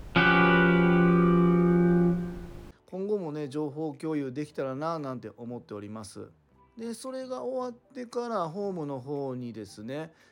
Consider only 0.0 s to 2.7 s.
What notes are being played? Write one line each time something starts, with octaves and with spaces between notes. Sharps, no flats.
F3 C#4 F#4 G4 B4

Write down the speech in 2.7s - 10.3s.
今後もね情報共有できたらななんて思っております。でそれが終わってからホームの方にですね